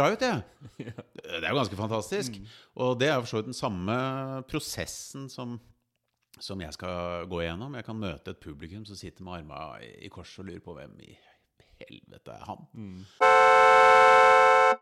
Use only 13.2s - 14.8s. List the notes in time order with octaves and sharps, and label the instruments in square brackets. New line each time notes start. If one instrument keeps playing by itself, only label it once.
[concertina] A4 C5 F#5